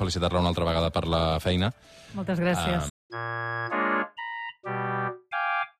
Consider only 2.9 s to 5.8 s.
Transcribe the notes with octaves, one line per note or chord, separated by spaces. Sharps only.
A#2 G#6
G#3 A#3 D4 F4 G#4 C#5
A#5 B5
B2 G3 G4
F5 G5 G#5 D6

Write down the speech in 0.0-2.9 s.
Felicitar-la una altra vegada per la feina. Moltes gràcies.